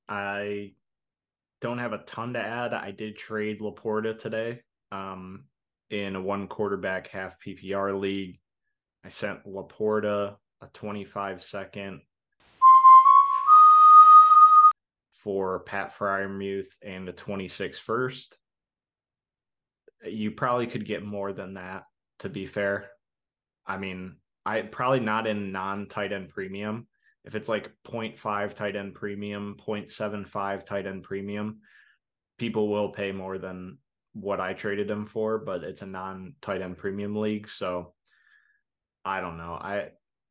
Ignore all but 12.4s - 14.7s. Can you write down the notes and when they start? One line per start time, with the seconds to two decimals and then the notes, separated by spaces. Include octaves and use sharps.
12.62 C6
12.83 C6
13.05 C#6
13.47 D#6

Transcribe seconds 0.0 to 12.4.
I don't have a ton to add. I did trade LaPorta today um, in a one quarterback half PPR league. I sent LaPorta a 25 second